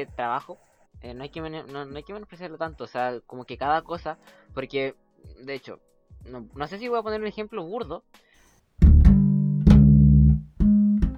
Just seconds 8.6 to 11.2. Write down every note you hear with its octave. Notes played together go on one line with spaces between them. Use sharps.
D1 D2
D3 G3
C#2 D3
G#3
C4